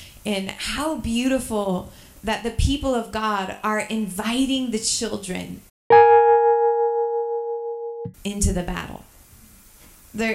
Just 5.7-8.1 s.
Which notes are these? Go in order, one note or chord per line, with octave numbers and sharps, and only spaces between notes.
A#4 G#5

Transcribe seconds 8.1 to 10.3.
into the battle. They're